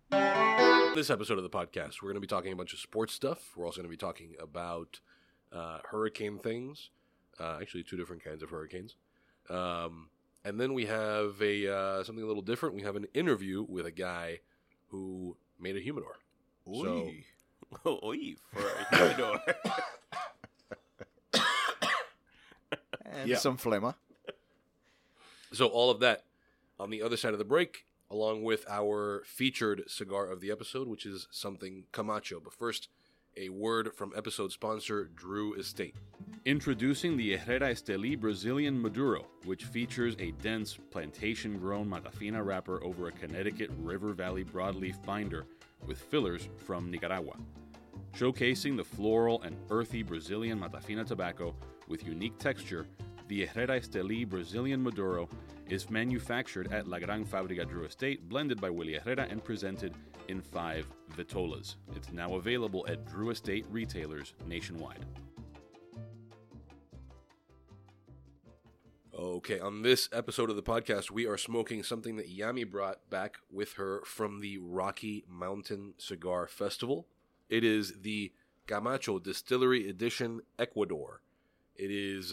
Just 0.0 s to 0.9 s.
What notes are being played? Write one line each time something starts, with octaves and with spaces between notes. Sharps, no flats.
G3 C#4
A3
B3 E4 G4 B4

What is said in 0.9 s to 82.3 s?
this episode of the podcast, we're going to be talking a bunch of sports stuff. We're also going to be talking about uh, hurricane things. Uh, actually, two different kinds of hurricanes. Um, and then we have a uh, something a little different. We have an interview with a guy who made a humidor. So, Oy. Oh, oy, for a humidor. and Yeah. some phlegma. so all of that on the other side of the break, along with our featured cigar of the episode, which is something Camacho. But first, a word from episode sponsor Drew Estate. Introducing the Herrera Esteli Brazilian Maduro, which features a dense plantation grown Matafina wrapper over a Connecticut River Valley broadleaf binder with fillers from Nicaragua. Showcasing the floral and earthy Brazilian Matafina tobacco with unique texture, the Herrera Esteli Brazilian Maduro is manufactured at La Gran Fábrica Drew Estate, blended by Willie Herrera, and presented in five vitolas. It's now available at Drew Estate retailers nationwide. Okay, on this episode of the podcast, we are smoking something that Yami brought back with her from the Rocky Mountain Cigar Festival. It is the Camacho Distillery Edition Ecuador. It is